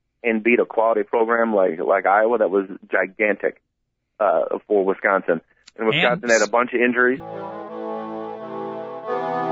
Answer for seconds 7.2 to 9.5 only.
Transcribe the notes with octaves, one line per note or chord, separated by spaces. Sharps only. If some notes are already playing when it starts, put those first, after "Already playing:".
Already playing: A2 E3
G3
G#3
A2 E3 A3
C3 E3
C3 E3 B3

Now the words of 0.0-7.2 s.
and beat a quality program like like Iowa that was gigantic uh, for Wisconsin. And Wisconsin and, had a bunch of injuries.